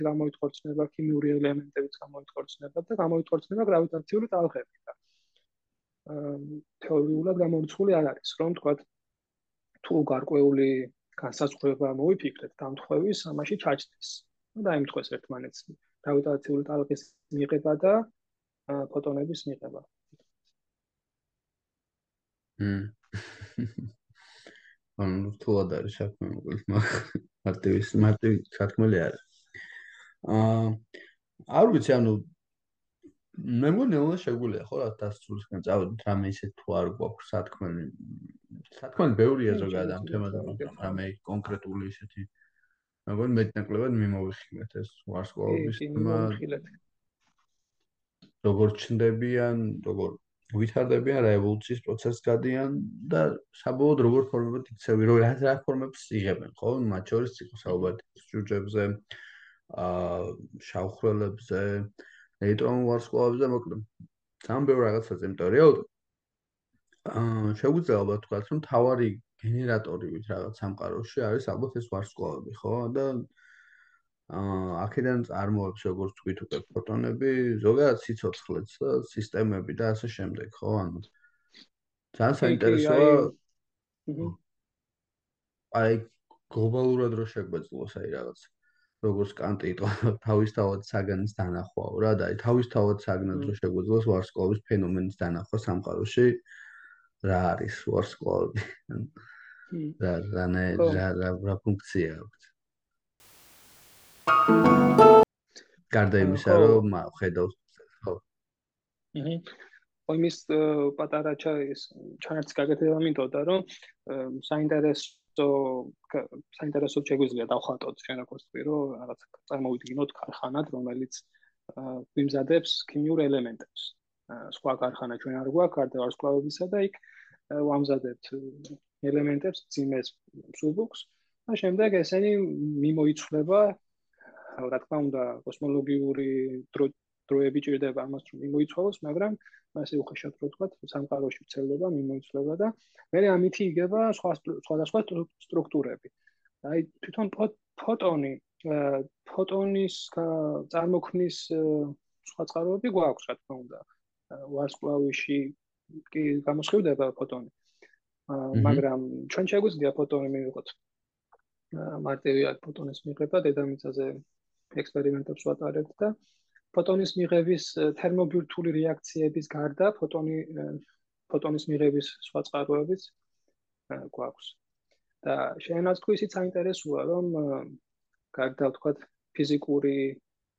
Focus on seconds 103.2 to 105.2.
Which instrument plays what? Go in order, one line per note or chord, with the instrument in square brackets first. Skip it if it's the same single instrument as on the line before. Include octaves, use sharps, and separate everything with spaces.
[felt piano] C#6 D#6 F6
E3 A3 E4
G1 B3 C#6
[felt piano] A#3 E5 E6 [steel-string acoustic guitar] A4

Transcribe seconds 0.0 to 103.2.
გამოითხორცნება, ქიმიური ელემენტების გამოითხორცნება და გამოითხორცნება გრავიტაციული ტალღები და თეორიულად გამორიცხული არ არის, რომ თქვა თუ გარკვეული განსაზღვრება მოიფიქრეთ დამთხევის, ამაში ჩაჭდეს. ну და იმთხეს ერთმანეთს გრავიტაციული ტალღის მიღება და ფოტონების მიღება. მმ. ანუ თულად არის საქმე მოკლედ მარტივის მარტივი საქმელი არის. აა არ ვიცი ანუ მე მგონი რომ შეგვიძლია ხო რა დასრულისკენ წავედით რამე ისე თუ არ გვაქვს სათქმელი სათქმელი ბევრია ზოგადად ამ თემაზე მაგრამ რამე კონკრეტული ისეთი. მე მგონი მეტნაკლებად მიმოვიხილეთ ეს ვარსკვლავების თემა როგორ ჩნდებიან როგორ ვითარდებიან რა ევოლუციის პროცესს გადიან და საბოლოოდ როგორ ფორმებად იქცევი რო რა ფორმებს იღებენ ხო? მათ შორის იყო საუბარი ჯუჯებზე აა შავხრელებზე ნეიტრონ ვარსკვლავებზე მოკლედ. ძალიან ბევრ რაღაცაზე იმიტომ რეალურად აა შეგვიძლია ალბათ თქვა რომ თავარი გენერატორი ვით რაღაც სამყაროში არის ალბათ ეს ვარსკვლავები ხო? და აა აქედან წარმოებს როგორც თქვით უკვე ფოტონები ზოგადად სიცოცხლეც და სისტემები და ასე შემდეგ ხო? ანუ ძალიან საინტერესოა აი გლობალურად რო შეგვეძლოს აი რაღაცა როგორც კანტი იტყვა თავისთავად საგანის დანახვაო რა და თავისთავად საგნად რო შეგვიძლოს ვარსკვლავის ფენომენის დანახვა სამყაროში რა არის ვარსკვლავი და რანე რა რა ფუნქცია აქვს